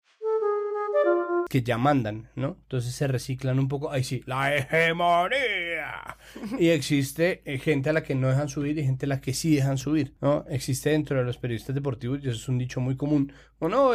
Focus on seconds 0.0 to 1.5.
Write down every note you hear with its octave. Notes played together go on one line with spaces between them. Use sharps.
A4
G#4
G#4
D5
F4
F4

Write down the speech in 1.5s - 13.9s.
que ya mandan, ¿no? Entonces se reciclan un poco, ahí sí, la hegemonía. Y existe eh, gente a la que no dejan subir y gente a la que sí dejan subir, ¿no? Existe dentro de los periodistas deportivos, y eso es un dicho muy común, o no,